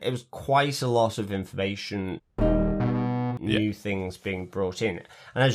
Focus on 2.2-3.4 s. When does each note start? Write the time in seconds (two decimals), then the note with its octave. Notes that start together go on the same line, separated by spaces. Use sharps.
2.38 D#1 G3 D#4
2.80 B2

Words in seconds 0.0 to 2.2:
it was quite a lot of information,